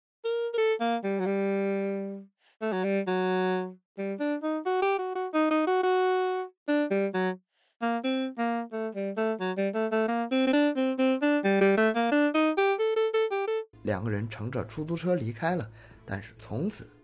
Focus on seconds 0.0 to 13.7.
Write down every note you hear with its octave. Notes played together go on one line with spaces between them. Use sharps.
A#4
A#4
A4
A#3
G3
F#3
G3
A3
F#3
G3
F#3
G3
D4
D#4
F#4
G4
F#4
F#4
D#4
D#4
F#4
F#4
D4
G3
F#3
A#3
C4
A#3
A3
G3
A3
F#3
G3
A3
A3
A#3
C4
C4
D4
C4
C4
D4
G3
G3
A3
A#3
D4
D#4
G4
A4
A4
A4
G4
A4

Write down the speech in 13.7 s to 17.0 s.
两个人乘着出租车离开了，但是从此